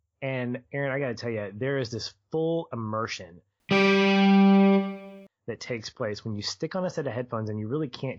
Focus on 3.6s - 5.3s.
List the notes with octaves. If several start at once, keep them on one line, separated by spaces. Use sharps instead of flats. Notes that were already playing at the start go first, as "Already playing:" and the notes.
G3 G4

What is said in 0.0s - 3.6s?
And Aaron, I got to tell you, there is this full immersion